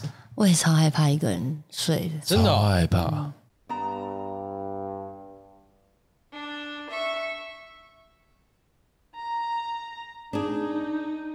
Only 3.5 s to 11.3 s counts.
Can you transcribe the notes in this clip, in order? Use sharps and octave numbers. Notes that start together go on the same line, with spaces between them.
G2 B3 A#5
D4
E5 C#6
A#5
D4 D#4 G#4